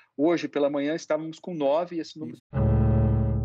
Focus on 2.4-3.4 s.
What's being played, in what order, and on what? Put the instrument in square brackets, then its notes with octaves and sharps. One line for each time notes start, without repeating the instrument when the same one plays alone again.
[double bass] C#2 A2